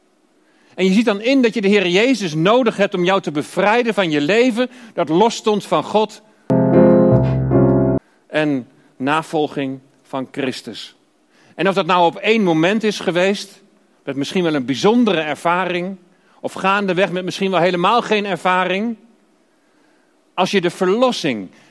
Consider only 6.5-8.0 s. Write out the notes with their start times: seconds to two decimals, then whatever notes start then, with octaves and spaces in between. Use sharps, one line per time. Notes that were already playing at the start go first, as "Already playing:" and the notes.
Already playing: C3 F3 G#3 C4
6.72 F3 G#3 C4 F4
7.11 C2
7.51 C3 G3 C#4 F4